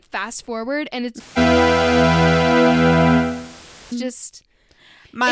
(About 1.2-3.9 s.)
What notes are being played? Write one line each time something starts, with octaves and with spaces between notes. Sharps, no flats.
E2 B3 B4 E5 F5 G5